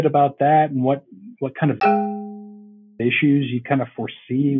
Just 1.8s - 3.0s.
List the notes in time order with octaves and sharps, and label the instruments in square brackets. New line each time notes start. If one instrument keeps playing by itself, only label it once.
[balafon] G#3 G#4 G5